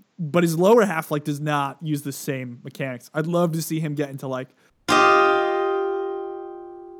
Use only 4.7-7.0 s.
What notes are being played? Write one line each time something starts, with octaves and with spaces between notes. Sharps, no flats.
F4 G4 D#5